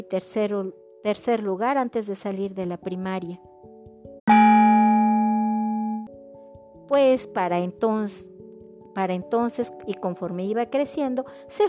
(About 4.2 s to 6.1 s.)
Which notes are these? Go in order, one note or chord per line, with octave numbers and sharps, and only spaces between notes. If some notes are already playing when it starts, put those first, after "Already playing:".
A3 G#5 D7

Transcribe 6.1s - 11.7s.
pues para entonces, para entonces y conforme iba creciendo, se